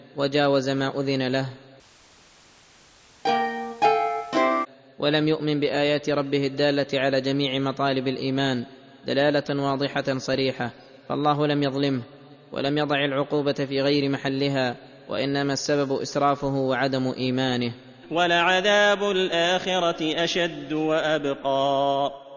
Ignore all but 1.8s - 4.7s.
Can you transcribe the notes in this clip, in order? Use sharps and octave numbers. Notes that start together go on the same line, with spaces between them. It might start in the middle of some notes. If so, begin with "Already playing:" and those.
A#3 A#4 G5
A4 F5 G5 G#5
C4 D4 E4 G4 C5